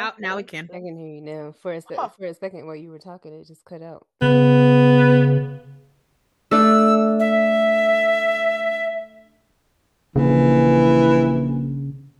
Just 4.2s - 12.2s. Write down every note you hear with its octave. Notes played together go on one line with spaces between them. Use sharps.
C#3 B3
A3 D4 E6
E5
A#1 C#3 E3